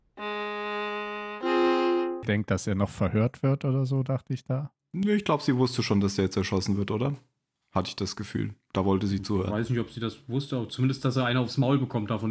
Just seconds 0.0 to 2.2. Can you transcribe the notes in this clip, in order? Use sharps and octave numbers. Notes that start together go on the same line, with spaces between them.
G#3
C4 F4 G#4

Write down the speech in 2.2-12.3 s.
denkt, dass er noch verhört wird oder so, dachte ich da. Nee, ich glaube, sie wusste schon, dass der jetzt erschossen wird, oder? Hatte ich das Gefühl. Da wollte sie Ich zuhören. weiß nicht, ob sie das wusste, aber zumindest, dass er einer aufs Maul bekommt, davon